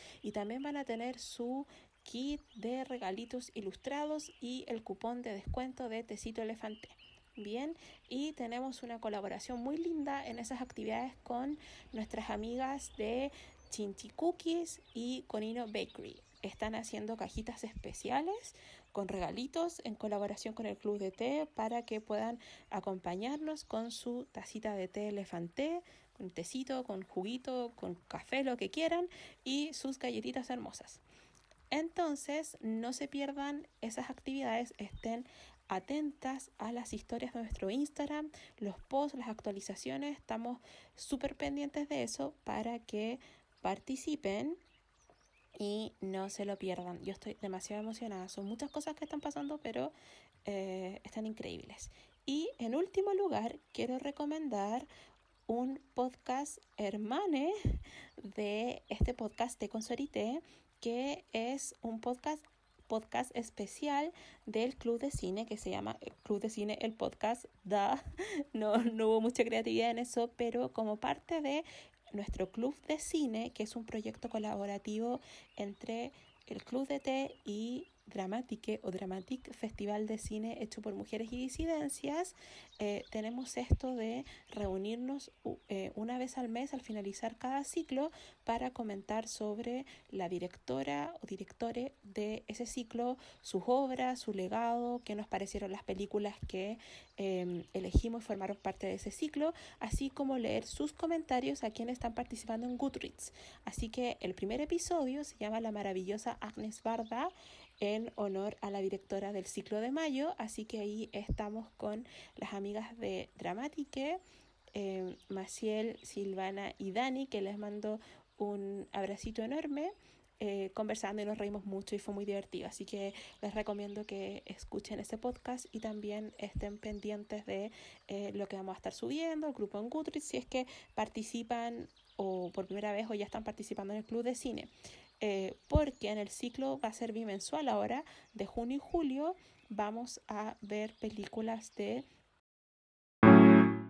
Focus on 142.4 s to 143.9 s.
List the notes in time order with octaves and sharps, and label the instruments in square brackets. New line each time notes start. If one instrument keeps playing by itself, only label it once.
[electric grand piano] A2 F#3 C#4